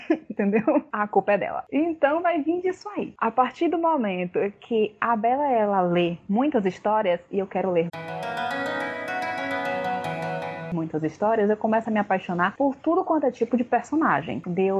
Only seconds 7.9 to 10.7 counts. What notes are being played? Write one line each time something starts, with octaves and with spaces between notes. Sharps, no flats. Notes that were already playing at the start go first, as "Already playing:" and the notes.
E3
F#3
A#3
B3
C#4
D#4
E4
F#4
E4
C#4
B3
F#3
F#3
E3
F#3
E3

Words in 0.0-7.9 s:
Entendeu? A culpa é dela. Então vai vir disso aí. A partir do momento que a Bela ela lê muitas histórias, e eu quero ler